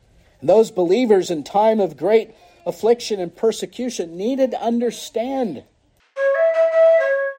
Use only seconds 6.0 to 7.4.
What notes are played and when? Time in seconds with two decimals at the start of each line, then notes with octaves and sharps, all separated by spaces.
6.16 C#5
6.35 E5
6.54 E5
6.71 E5
7.00 C#5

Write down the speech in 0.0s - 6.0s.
Those believers in time of great affliction and persecution needed to understand